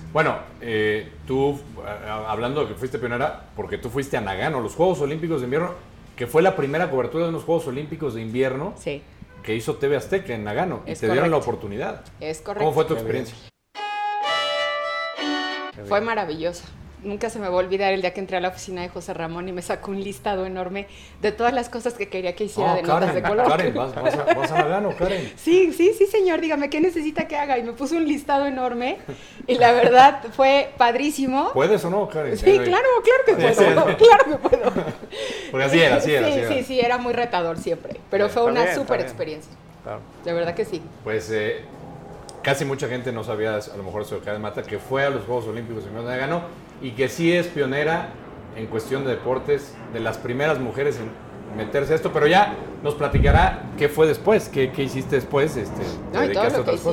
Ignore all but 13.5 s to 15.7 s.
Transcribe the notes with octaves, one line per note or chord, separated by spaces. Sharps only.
G#4
D5 E5
E5
D4 F#4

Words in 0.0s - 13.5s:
Bueno, eh, tú, a- hablando de que fuiste pionera, porque tú fuiste a Nagano, los Juegos Olímpicos de Invierno, que fue la primera cobertura de unos Juegos Olímpicos de Invierno Sí, que hizo TV Azteca en Nagano. Y te dieron la oportunidad. es correcto. ¿Cómo fue tu experiencia?